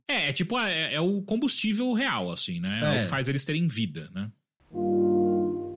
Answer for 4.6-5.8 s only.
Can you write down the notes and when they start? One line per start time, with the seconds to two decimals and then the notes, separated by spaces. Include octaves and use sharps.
4.73 G2 D#3 A#3 F4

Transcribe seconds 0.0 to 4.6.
É, é tipo, é, é o combustível real, assim, né? É. É. o que faz eles terem vida, né?